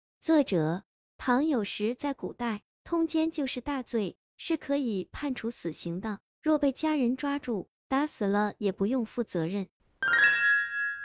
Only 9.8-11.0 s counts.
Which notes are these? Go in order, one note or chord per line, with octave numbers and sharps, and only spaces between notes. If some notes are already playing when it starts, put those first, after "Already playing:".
G6
F6
A#6
G#6
E7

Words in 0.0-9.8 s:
作者唐有时。在古代，通奸就是大罪，是可以判处死刑的。若被家人抓住，打死了也不用负责任。